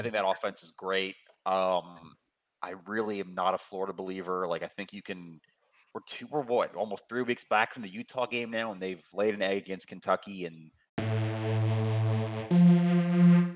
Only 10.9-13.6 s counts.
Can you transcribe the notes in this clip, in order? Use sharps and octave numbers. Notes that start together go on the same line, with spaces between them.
A2
F3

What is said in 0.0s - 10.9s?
I think that offense is great. Um, I really am not a Florida believer. Like I think you can. We're two. We're what? Almost three weeks back from the Utah game now, and they've laid an egg against Kentucky. And